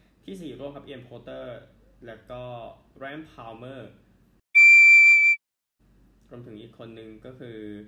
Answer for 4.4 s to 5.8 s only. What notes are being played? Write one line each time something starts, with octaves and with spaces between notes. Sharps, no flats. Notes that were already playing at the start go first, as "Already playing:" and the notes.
D7